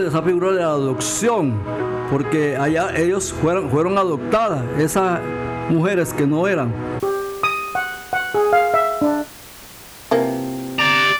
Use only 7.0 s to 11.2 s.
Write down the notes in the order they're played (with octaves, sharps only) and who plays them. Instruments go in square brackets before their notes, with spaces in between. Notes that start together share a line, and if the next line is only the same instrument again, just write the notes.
[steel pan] G4
D#6
F#5
F#5
G#4
F5
E5
D4
[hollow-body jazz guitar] C3 [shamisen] E3 F3 A#3
[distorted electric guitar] G4 A#5 [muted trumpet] D5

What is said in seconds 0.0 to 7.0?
de esa figura de adopción, porque allá ellos fueron, fueron adoptadas, esas mujeres que no eran